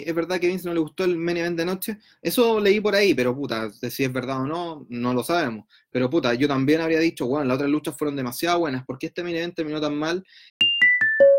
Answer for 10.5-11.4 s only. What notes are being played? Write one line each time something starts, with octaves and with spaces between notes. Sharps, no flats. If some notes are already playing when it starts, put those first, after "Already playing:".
F7
B6
A6
C#5